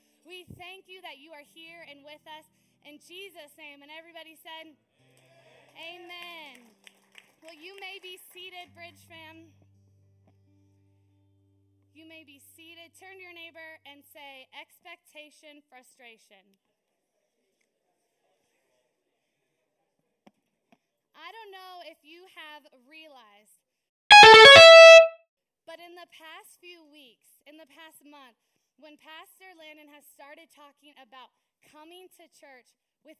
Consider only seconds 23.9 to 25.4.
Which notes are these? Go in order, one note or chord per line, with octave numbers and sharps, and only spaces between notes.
G#5
A4
A4
C#5
E5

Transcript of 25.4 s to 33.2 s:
but in the past few weeks, in the past month, when Pastor Landon has started talking about coming to church with